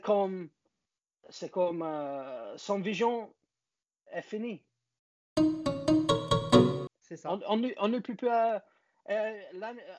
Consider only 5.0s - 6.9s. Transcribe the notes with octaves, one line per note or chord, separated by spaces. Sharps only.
D#4
C#4
D#4
A#4 C#5
A#4 C#5
C#3 F#3 B3 A#4 C#5